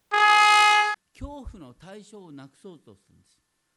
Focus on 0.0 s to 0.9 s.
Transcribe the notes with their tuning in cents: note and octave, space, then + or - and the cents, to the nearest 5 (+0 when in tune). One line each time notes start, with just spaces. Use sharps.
G#4 +20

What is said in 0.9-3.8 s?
恐怖の対象をなくそうとするんです。